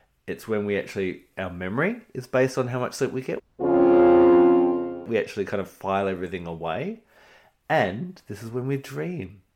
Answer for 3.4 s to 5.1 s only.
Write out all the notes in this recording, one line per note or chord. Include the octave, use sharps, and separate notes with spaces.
F2 C#3 C4 C#4 F4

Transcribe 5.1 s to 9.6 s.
We actually kind of file everything away. And this is when we dream.